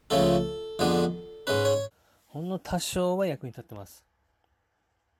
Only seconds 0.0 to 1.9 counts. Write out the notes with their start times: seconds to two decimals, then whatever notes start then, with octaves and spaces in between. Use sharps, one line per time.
0.10 C#2 C#3 F3 A3 C#4 A4
0.79 F2 D3 G#3 B3 D4
1.47 G#2 G#3 C#4 B4
1.65 C#5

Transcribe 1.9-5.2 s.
ほんの多少は役に立ってます。